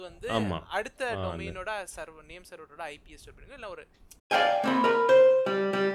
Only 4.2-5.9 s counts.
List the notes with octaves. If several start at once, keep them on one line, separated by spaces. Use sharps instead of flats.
D5 E5 F5 G5 G#5
A#3 C4 B5
A#4 B5
C5
G3
G3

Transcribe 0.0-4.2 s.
வந்து. அடுத்த டொமைனோட சர்வர் நேம் சர்வரோட ஐபிஎஸ் ஸ்டோர் பண்ணி இல்லை ஒரு